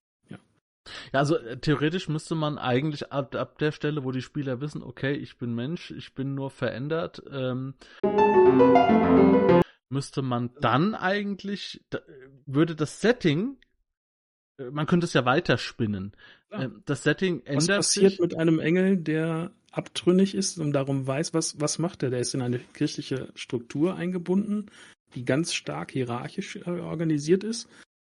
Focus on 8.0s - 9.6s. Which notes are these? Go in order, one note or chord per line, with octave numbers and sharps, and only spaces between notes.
G#3
A5
F#4
C3
B4
F5
A3
F2
G3
B4
F3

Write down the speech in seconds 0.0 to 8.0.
ja. ja, also äh, theoretisch müsste man eigentlich ab, ab der Stelle, wo die Spieler wissen, okay, ich bin Mensch, ich bin nur verändert, ähm,